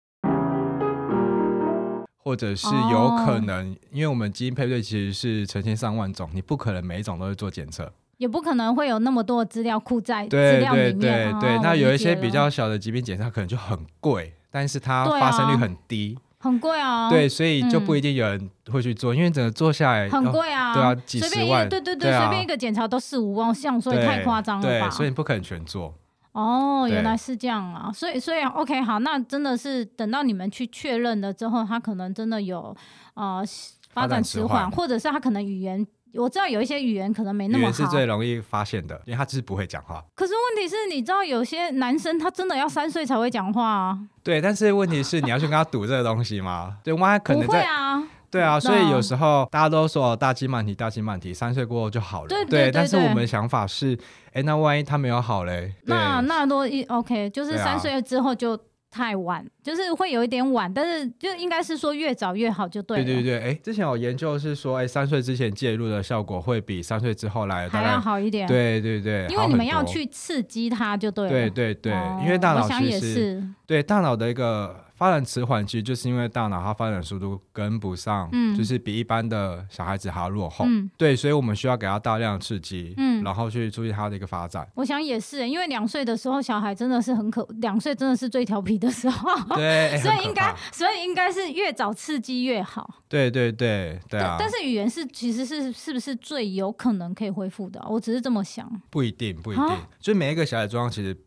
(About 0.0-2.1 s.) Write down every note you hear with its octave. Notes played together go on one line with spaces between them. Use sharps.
E2 C#3 E3 G4
G4
G#4
A#2 G3 A#3
D#4
D#4
E4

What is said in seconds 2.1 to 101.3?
或者是有可能，哦、因为我们基因配对其实是成千上万种，你不可能每一种都会做检测，也不可能会有那么多的资料库在。对对对，对，那有一些比较小的疾病检查可能就很贵，但是它发生率很低，啊、很贵啊。对，所以就不一定有人会去做，嗯、因为整个做下来很贵啊、哦。对啊，几十万。对对对，随、啊、便一个检查都四五万，像所以太夸张了吧？对，所以你不可能全做。哦，原来是这样啊，所以所以 OK 好，那真的是等到你们去确认了之后，他可能真的有 呃发展迟缓，或者是他可能语言，我知道有一些语言可能没那么好，是最容易发现的，因为他就是不会讲话。可是问题是，你知道有些男生他真的要三岁才会讲话啊。对，但是问题是你要去跟他赌这个东西吗？对，万一可能在。不会啊。对啊，所以有时候大家都说大鸡慢啼，大鸡慢啼，三岁过后就好了。对，对，对，对，但是我们的想法是，哎，那万一他没有好嘞？那那都一 OK，就是三岁之后就 太晚，啊、就是会有一点晚，但是就应该是说越早越好就对了。对对对，哎，之前有研究是说，哎，三岁之前介入的效果会比三岁之后来还要好一点。对对对，因为你们要去刺激它就对了。对对对，哦、因为大脑其实对大脑的一个。发展迟缓其实就是因为大脑它发展速度跟不上，嗯，就是比一般的小孩子还要落后，嗯，对，所以我们需要给他大量的刺激，嗯，然后去注意他的一个发展。我想也是，因为两岁的时候小孩真的是很可，两岁真的是最调皮的时候，对， 所以应该，所以应该是越早刺激越好。对对对对啊！但是语言是其实是是不是最有可能可以恢复的？我只是这么想。不一定，不一定，所以每一个小孩状况其实。